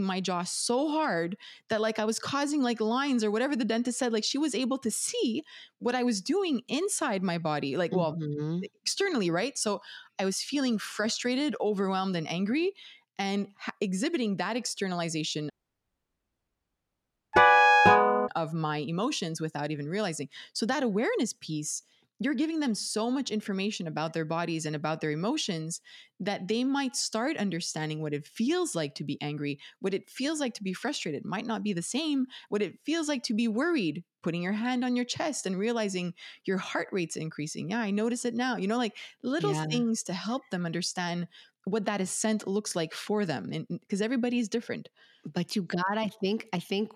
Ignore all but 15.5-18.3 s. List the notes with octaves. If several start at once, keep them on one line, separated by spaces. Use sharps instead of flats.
B4 D5 F#5 G#5
G#3 B3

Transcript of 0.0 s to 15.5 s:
my jaw so hard that like I was causing like lines or whatever the dentist said. Like she was able to see what I was doing inside my body, like, well, mm-hmm. externally, right? So I was feeling frustrated, overwhelmed, and angry and ha- exhibiting that externalization